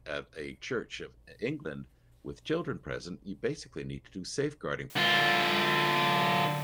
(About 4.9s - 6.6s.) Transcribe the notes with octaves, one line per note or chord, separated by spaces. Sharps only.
D3 F4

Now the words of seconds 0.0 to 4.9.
at a church of England with children present, you basically need to do safeguarding